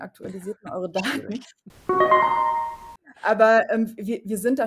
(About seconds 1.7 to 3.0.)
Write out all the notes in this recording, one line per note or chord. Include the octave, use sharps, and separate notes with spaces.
F#4
D#5
C6
A#5